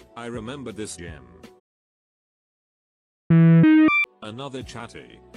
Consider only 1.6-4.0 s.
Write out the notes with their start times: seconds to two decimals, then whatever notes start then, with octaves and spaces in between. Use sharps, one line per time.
3.30 E3
3.63 D#4
3.88 D6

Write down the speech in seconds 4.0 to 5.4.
Another chatty,